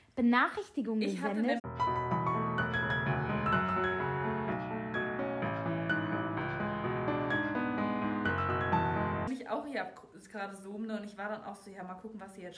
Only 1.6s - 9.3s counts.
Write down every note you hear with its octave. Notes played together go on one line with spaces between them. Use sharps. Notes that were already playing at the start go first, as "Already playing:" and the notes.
E1
B5
B2
B5
E2 B5
C#6
A3
E1 F#6
G#6
C#3
G#6
D2
G#3
E6
F#2 F#6
E6
F#3
G#6
C#3
A3
B1
A3
B2 G#6
C#4
A1
E3
G#2 F#6
A1
C#2
G#3
B2
D4
G#2 G#6
B3
G#3
G#2
F#1 F#6
E6
B2 E6
G#6
E2 A5
G#3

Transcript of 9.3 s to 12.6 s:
nämlich auch hier gerade Zoom ne, und ich war dann auch so, ja, mal gucken, was sie jetzt